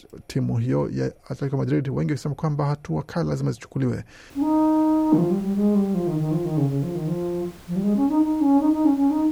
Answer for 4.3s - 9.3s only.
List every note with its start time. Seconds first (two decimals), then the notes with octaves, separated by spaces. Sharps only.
4.35 C#4
4.41 D#4
5.13 D#3
5.18 F3
5.30 G3
5.43 G3
5.56 G#3
5.75 G3
5.94 F3
6.07 D#3
6.19 D#3
6.31 F3
6.45 D#3
6.57 C#3
6.70 C#3
6.82 F3
6.95 D#3
7.07 F3
7.68 F3
7.76 G3
7.84 G#3
7.96 C#4
8.09 D#4
8.22 D#4
8.41 C#4
8.60 D#4
8.72 D#4
8.85 C#4
8.97 C#4
9.10 D#4